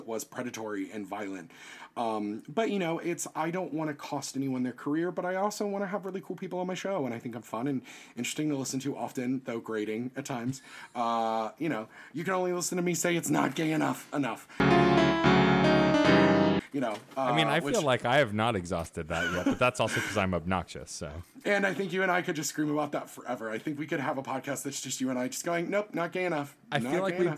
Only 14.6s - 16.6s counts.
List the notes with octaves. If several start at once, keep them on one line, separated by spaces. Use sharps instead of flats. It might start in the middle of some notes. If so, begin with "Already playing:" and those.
Already playing: D2 C#3 F#3
F4
E4
D2 C#3 F#3
D#4
D4
F#2 C#3 E3 G3 D#4